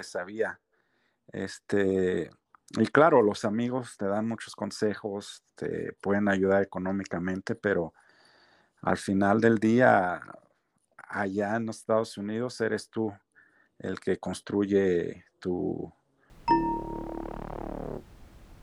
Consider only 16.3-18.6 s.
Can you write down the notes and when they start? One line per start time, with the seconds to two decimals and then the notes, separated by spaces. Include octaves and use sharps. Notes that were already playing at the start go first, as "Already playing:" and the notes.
16.48 D1 E4 A#5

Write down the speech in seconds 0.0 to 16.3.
sabía. Este, y claro, los amigos te dan muchos consejos, te pueden ayudar económicamente, pero al final del día, allá en los Estados Unidos, eres tú el que construye tu,